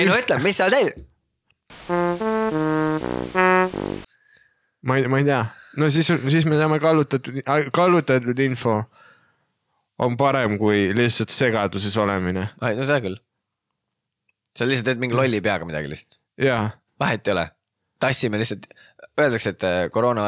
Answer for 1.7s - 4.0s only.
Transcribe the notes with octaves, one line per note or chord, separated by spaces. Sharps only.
F3
A3
D#3
B1
F#3
G1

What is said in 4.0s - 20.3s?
ma ei, ma ei tea, no siis, siis me teame kallutatud, kallutatud info on parem kui lihtsalt segaduses olemine. ai, no seda küll. sa lihtsalt teed mingi lolli peaga midagi lihtsalt, jaa, vahet ei ole. tassime lihtsalt, öeldakse, et äh, koroona